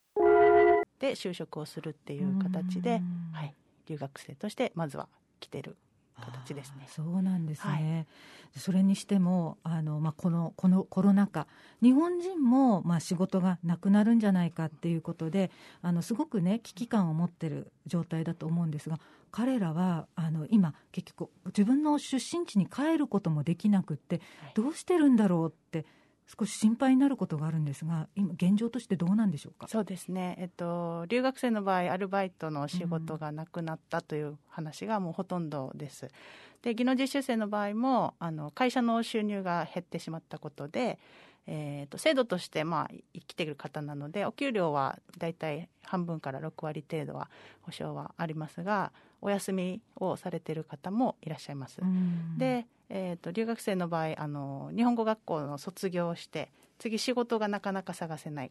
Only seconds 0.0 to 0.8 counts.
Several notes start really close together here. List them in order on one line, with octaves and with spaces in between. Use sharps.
G#4 F4 B5 F5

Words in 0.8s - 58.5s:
で就職をするっていう形で、はい、留学生としてまずは来てる形ですね。そうなんですね。はい、それにしても、あの、まあ、この、このコロナ禍、日本人も、まあ、仕事がなくなるんじゃないかっていうことで、あの、すごくね、危機感を持ってる状態だと思うんですが、彼らは、あの、今、結局、自分の出身地に帰ることもできなくって、どうしてるんだろうって、少し心配になることがあるんですが、今、現状としてどうなんでしょうか？そうですね、えっと、留学生の場合、アルバイトの仕事がなくなったという話がもうほとんどです。で、技能実習生の場合も、あの会社の収入が減ってしまったことで、えーと、制度としてまあ生きている方なのでお給料はだいたい半分から6割程度は 保証はありますがお休みをされている方もいらっしゃいます。でえーと、留学生の場合あの日本語学校の卒業をして次仕事がなかなか探せない。